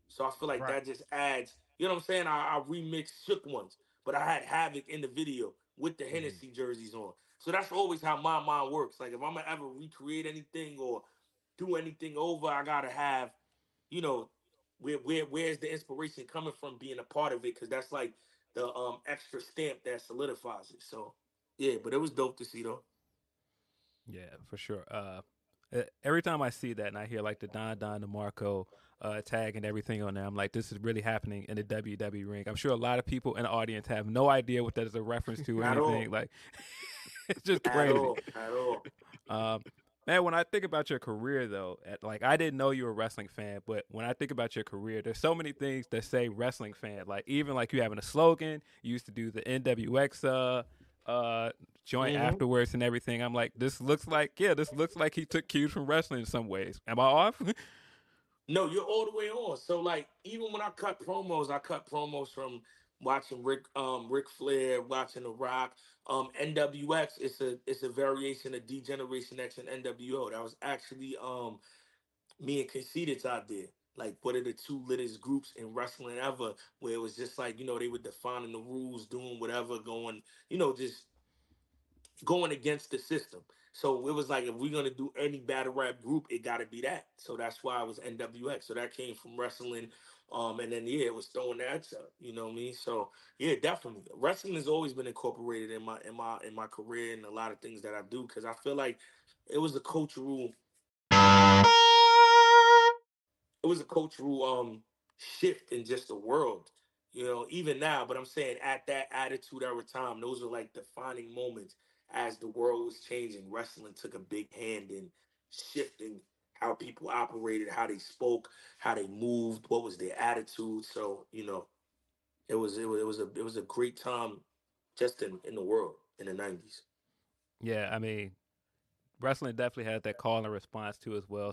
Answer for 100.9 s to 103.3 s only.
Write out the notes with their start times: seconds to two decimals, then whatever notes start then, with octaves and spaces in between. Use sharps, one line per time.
101.12 G2
101.64 A#4